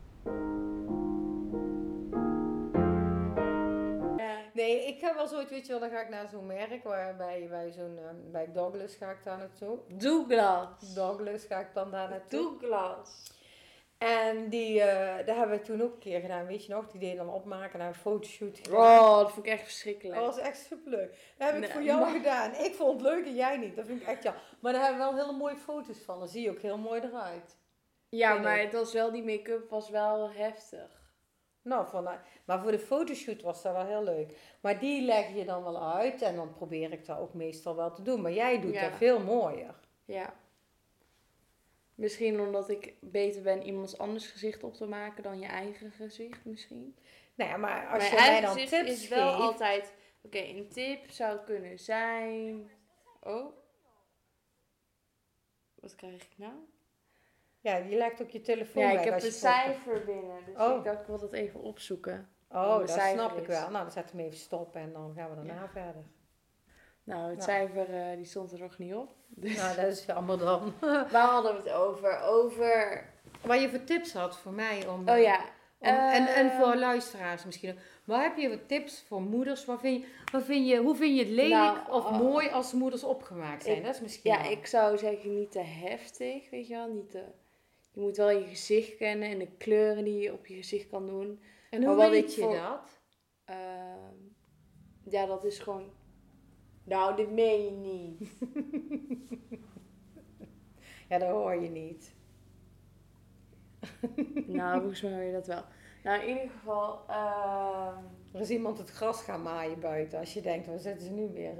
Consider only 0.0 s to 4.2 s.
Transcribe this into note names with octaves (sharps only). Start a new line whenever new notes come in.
G#2 G#3 C4 D#4 A#4
G#2 D#3 C4 F4
G#2 D#3 C4 F4 A#4
D#3 A#3 F4 G#4
F2 F3 G#3 C4 F4
G#2 G#3 D#4 A#4 D#5
D#3 C4 F4